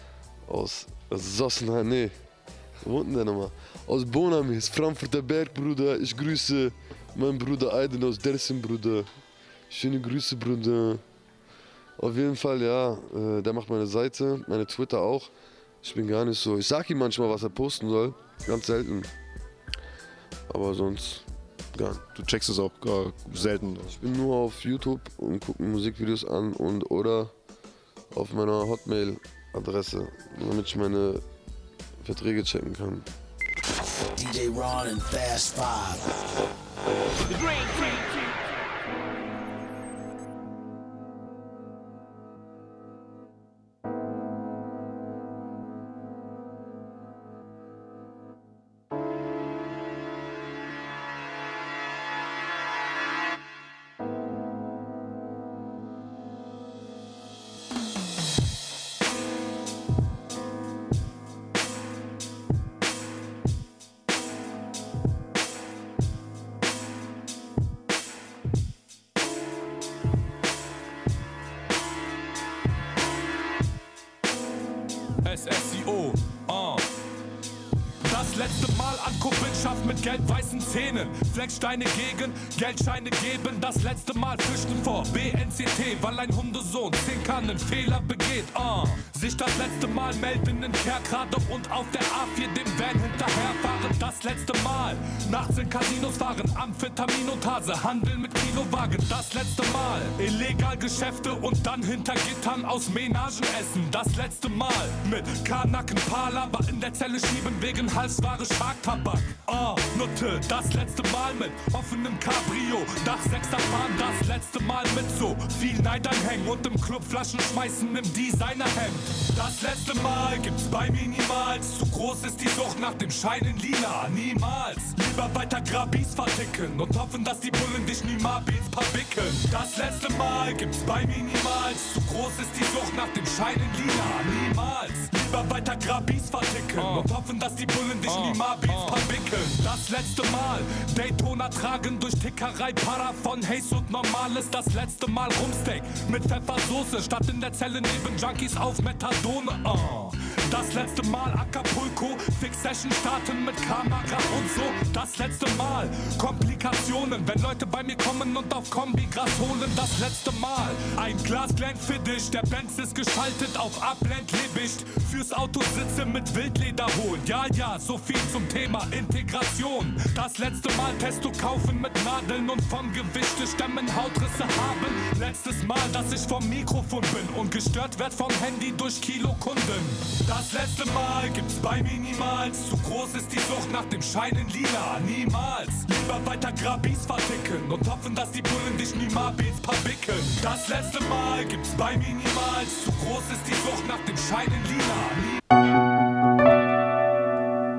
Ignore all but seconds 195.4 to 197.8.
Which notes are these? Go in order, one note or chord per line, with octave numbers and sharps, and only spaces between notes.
B2 F#5
B2
B2
B2
D5
B2 E5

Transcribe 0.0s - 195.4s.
Aus Sossenheim, nee. Wo denn der nochmal? Aus Bonamis, Frankfurter Berg, Bruder. Ich grüße meinen Bruder Aiden aus Dersim, Bruder. Schöne Grüße, Bruder. Auf jeden Fall, ja. Äh, der macht meine Seite, meine Twitter auch. Ich bin gar nicht so. Ich sag ihm manchmal, was er posten soll. Ganz selten. Aber sonst gar nicht. Du checkst es auch äh, selten. Ich bin nur auf YouTube und gucke Musikvideos an und oder auf meiner Hotmail-Adresse, damit ich meine Verträge checken kann. DJ Ron and Fast Five. SEO. Flecksteine gegen Geldscheine geben. Das letzte Mal fürchten vor BNCT, weil ein Hundesohn zehn einen Fehler begeht. Uh. Sich das letzte Mal melden in Kerkrade und auf der A4 dem Van hinterherfahren. Das letzte Mal nachts in Casinos fahren. Amphetaminothase, handeln mit Kilowagen. Das letzte Mal illegal Geschäfte und dann hinter Gittern aus Menagen essen. Das letzte Mal mit Karnacken Pala war in der Zelle schieben wegen Halsware Schlagtabak. Oh, Nutte, das letzte Mal mit offenem Cabrio. Dach Sechser fahren, das letzte Mal mit so viel Neidern hängen und im Club Flaschen schmeißen im Designerhemd. Das letzte Mal gibt's bei mir niemals. Zu groß ist die Sucht nach dem Scheinen lila. Niemals. Lieber weiter Grabis verticken und hoffen, dass die Bullen dich niemals verbicken. Das letzte Mal gibt's bei mir niemals. Zu groß ist die Sucht nach dem Scheinen lila. Niemals. Lieber weiter Grabis verticken und hoffen, dass die Bullen dich niemals verbicken. Das letzte Mal Daytona tragen durch Tickerei Para von Haze und Normales. Das letzte Mal Rumsteak mit Pfeffersoße statt in der Zelle neben Junkies auf Methadone. Uh. Das letzte Mal Acapulco, Fix Session starten mit Kamera und so. Das letzte Mal Komplikationen, wenn Leute bei mir kommen und auf Kombi Gras holen. Das letzte Mal ein Glas Fiddish, der Benz ist geschaltet auf Ablend Lebicht. Fürs Auto sitze mit Wildleder holen. Ja, ja, so viel zum Thema Integration. Das letzte Mal Testo kaufen mit Nadeln und von Gewichte Stämmen Hautrisse haben. Letztes Mal, dass ich vom Mikrofon bin und gestört werd vom Handy durch Kilo Kunden. Das letzte Mal gibt's bei mir niemals. Zu groß ist die Sucht nach dem Scheinen lila. Niemals. Lieber weiter Grabis verticken und hoffen, dass die Bullen dich niemals verbicken. Das letzte Mal gibt's bei mir niemals. Zu groß ist die Sucht nach dem Scheinen lila.